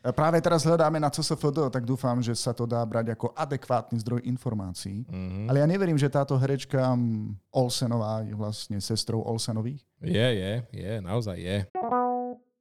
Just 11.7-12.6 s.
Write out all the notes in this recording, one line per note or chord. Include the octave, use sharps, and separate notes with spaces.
F#4
A#3
B3